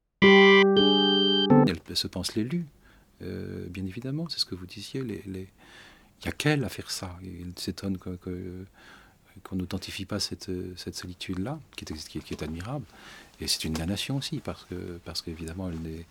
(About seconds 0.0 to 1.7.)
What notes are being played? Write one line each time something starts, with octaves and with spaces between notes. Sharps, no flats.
G3 G4 B5 C6 D6
D4 G#4 G6
D3 B3 C4 A4